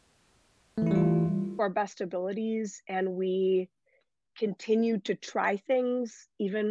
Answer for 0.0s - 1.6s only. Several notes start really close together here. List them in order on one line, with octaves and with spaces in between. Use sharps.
A3 E3 E4 G3 F4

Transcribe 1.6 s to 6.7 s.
our best abilities and we continue to try things even